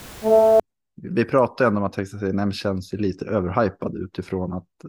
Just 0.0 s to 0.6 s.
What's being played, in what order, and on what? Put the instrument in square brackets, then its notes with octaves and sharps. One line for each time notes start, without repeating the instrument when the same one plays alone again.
[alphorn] A3